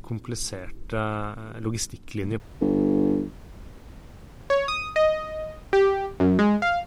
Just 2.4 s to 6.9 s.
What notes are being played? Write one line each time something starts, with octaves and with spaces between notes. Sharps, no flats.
G1
C#5
D#6
D#5
G4
F#2
G#3
F5